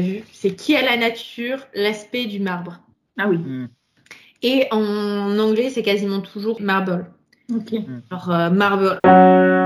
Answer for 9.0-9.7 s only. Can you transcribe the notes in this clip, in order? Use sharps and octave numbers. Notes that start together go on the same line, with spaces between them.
F#3 C#4 F#4